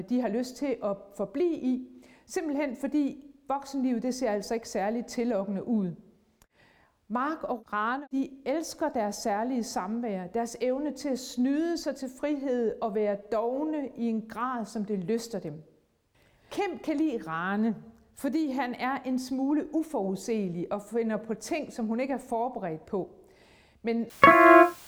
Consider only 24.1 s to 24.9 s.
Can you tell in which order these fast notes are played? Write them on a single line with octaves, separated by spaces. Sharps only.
C#5 E4 F4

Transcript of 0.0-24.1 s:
de har lyst til at forblive i. Simpelthen fordi voksenlivet det ser altså ikke særligt tillokkende ud. Mark og Rane, de elsker deres særlige samvær, deres evne til at snyde sig til frihed og være dogne i en grad, som det lyster dem. Kim kan lide Rane, fordi han er en smule uforudsigelig og finder på ting, som hun ikke er forberedt på. Men